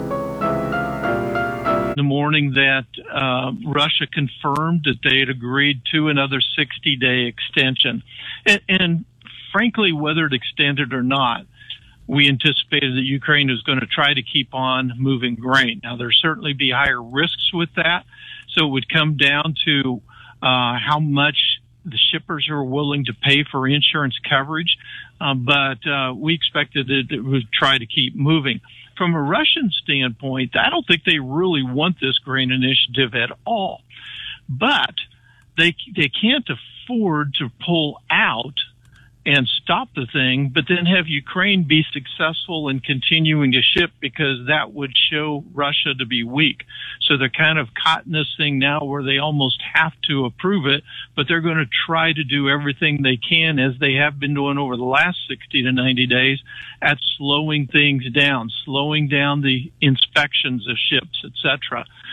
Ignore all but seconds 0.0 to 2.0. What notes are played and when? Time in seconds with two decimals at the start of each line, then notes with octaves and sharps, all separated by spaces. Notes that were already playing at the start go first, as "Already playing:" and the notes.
Already playing: C#2 C3 E3 G#3
0.11 C#5 C#6
0.41 C#2 C3 E3 G#3 E5 E6
0.72 F5 F6
1.03 C2 A#2 G3 F5 F6
1.35 F5 F6
1.65 C2 A#2 G3 E5 E6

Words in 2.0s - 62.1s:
the morning that uh, Russia confirmed that they had agreed to another 60 day extension. And, and frankly, whether it extended or not, we anticipated that Ukraine was going to try to keep on moving grain. Now, there certainly be higher risks with that. So it would come down to uh, how much the shippers are willing to pay for insurance coverage, uh, but uh, we expected that it would try to keep moving. From a Russian standpoint, I don't think they really want this grain initiative at all, but they they can't afford to pull out and stop the thing, but then have Ukraine be successful in continuing to ship because that would show Russia to be weak. So they're kind of caught in this thing now where they almost have to approve it, but they're going to try to do everything they can as they have been doing over the last 60 to 90 days at slowing things down, slowing down the inspections of ships, etc.